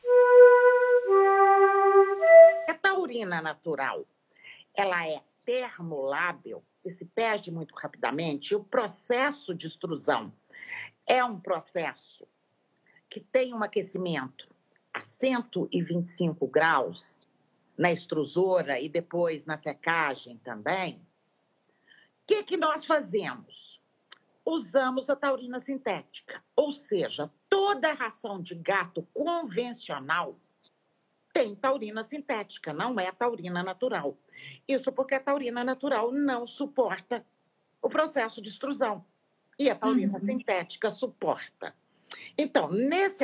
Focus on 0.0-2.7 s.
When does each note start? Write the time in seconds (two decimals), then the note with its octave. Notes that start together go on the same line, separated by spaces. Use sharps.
0.05 B4
1.07 G4
2.20 E5